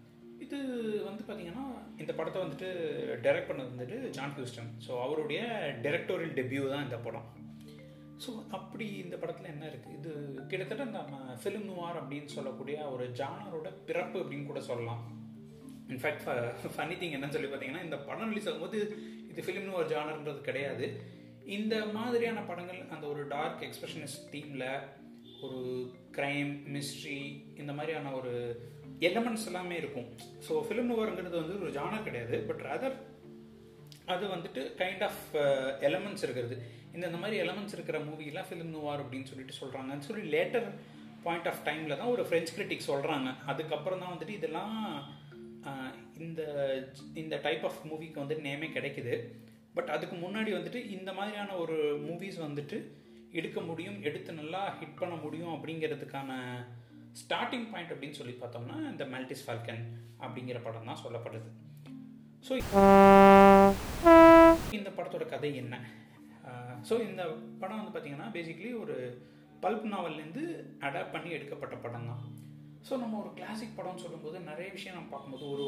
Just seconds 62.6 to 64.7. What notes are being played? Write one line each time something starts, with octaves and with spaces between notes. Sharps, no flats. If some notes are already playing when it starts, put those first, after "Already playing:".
G3
E4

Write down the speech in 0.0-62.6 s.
இது வந்து பார்த்தீங்கன்னா இந்த படத்தை வந்துட்டு டைரக்ட் பண்ணது வந்துட்டு ஜான் ஹியூஸ்டன் ஸோ அவருடைய டைரக்டோரியல் டெபியூ தான் இந்த படம். ஸோ அப்படி இந்த படத்தில் என்ன இருக்குது இது கிட்டத்தட்ட நம்ம ஃபிலிம் நுவார் அப்படின்னு சொல்லக்கூடிய ஒரு ஜானரோட பிறப்பு அப்படின்னு கூட சொல்லலாம். இன்ஃபேக்ட் ஃபனி திங் என்னன்னு சொல்லி பார்த்தீங்கன்னா இந்த படம் ரிலீஸ் ஆகும்போது இது ஃபிலிம் நுவார் ஜானர்ன்றது கிடையாது. இந்த மாதிரியான படங்கள் அந்த ஒரு டார்க் எக்ஸ்பிரஷனிஸ்ட் தீமில் ஒரு க்ரைம் மிஸ்ட்ரி இந்த மாதிரியான ஒரு எலமெண்ட்ஸ் எல்லாமே இருக்கும். ஸோ ஃபிலிம் நுவருங்கிறது வந்து ஒரு ஜானர் கிடையாது. பட் அதர் அது வந்துட்டு கைண்ட் ஆஃப் எலமெண்ட்ஸ் இருக்கிறது. இந்த இந்த மாதிரி எலமெண்ட்ஸ் இருக்கிற மூவிலாம் ஃபிலிம் நுவார் அப்படின்னு சொல்லிட்டு சொல்கிறாங்கன்னு சொல்லி லேட்டர் பாயிண்ட் ஆஃப் டைமில் தான் ஒரு ஃப்ரெஞ்ச் கிரிட்டிக் சொல்கிறாங்க அதுக்கப்புறம் தான் வந்துட்டு இதெல்லாம் uh, இந்த இந்த டைப் ஆஃப் மூவிக்கு வந்து நேமே கிடைக்குது. பட் அதுக்கு முன்னாடி வந்துட்டு இந்த மாதிரியான ஒரு மூவிஸ் வந்துட்டு எடுக்க முடியும் எடுத்து நல்லா ஹிட் பண்ண முடியும் அப்படிங்கிறதுக்கான ஸ்டார்டிங் பாயிண்ட் அப்படின்னு சொல்லி பார்த்தோம்னா இந்த மல்டிஸ் ஃபால்கன் அப்படிங்கிற படம் தான் சொல்லப்படுது. ஸோ